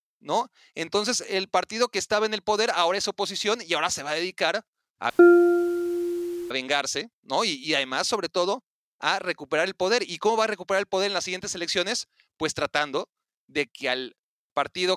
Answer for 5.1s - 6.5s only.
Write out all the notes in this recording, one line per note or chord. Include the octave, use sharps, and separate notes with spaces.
F4